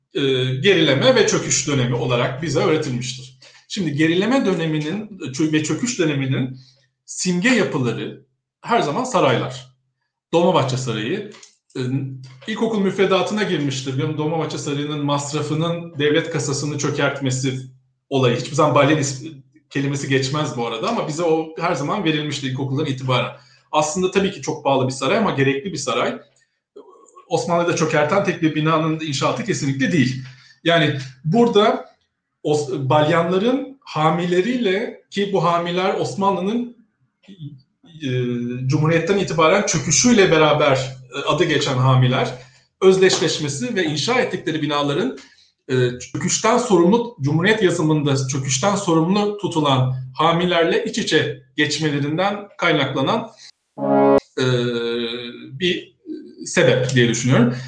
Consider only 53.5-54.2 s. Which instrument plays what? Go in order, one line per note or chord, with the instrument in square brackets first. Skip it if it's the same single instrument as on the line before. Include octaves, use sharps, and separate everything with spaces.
[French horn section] C#3 G#3 C#4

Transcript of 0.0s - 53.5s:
e, gerileme ve çöküş dönemi olarak bize öğretilmiştir. Şimdi gerileme döneminin ve çöküş döneminin simge yapıları her zaman saraylar. Dolmabahçe Sarayı ilkokul müfredatına girmiştir. Dolmabahçe Sarayı'nın masrafının devlet kasasını çökertmesi olayı. Hiçbir zaman balyan kelimesi geçmez bu arada ama bize o her zaman verilmişti ilkokuldan itibaren. Aslında tabii ki çok bağlı bir saray ama gerekli bir saray. Osmanlı'da çökerten tek bir binanın inşaatı kesinlikle değil. Yani burada balyanların hamileriyle ki bu hamiler Osmanlı'nın e, Cumhuriyet'ten itibaren çöküşüyle beraber adı geçen hamiler özdeşleşmesi ve inşa ettikleri binaların e, çöküşten sorumlu, Cumhuriyet yazımında çöküşten sorumlu tutulan hamilerle iç içe geçmelerinden kaynaklanan